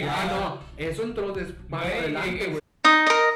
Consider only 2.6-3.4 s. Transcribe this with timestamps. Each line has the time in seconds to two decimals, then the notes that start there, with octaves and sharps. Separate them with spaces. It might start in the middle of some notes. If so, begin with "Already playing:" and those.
2.84 D#4 D#6
3.06 A#4 D#5